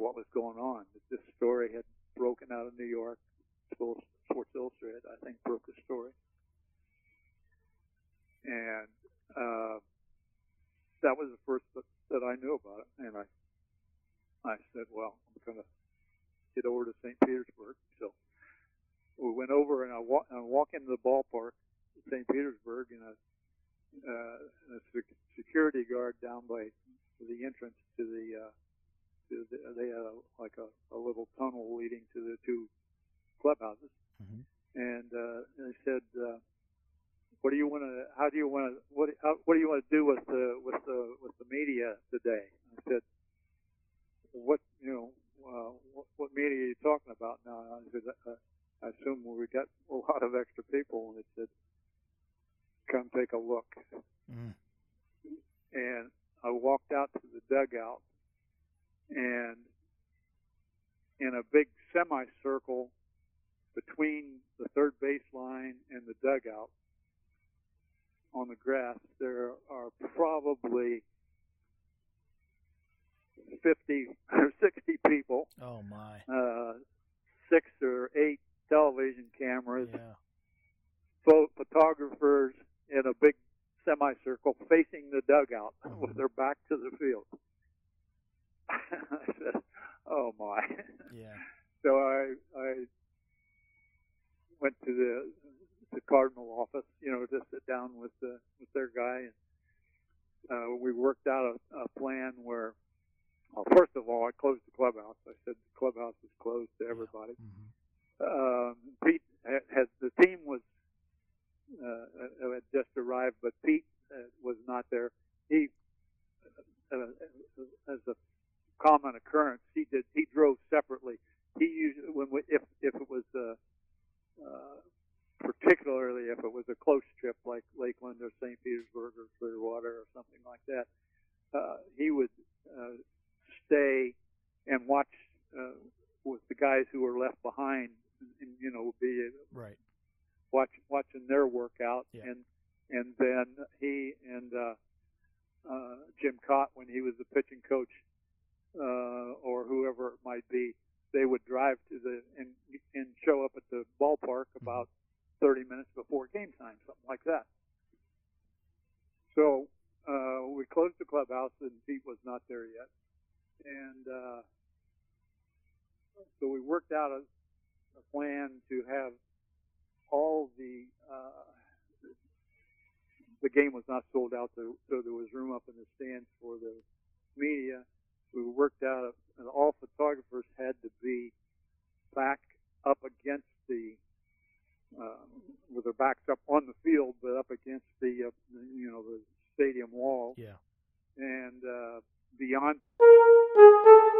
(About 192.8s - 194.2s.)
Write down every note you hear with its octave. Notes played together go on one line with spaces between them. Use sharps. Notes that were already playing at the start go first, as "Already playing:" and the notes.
A#4
G#4
A4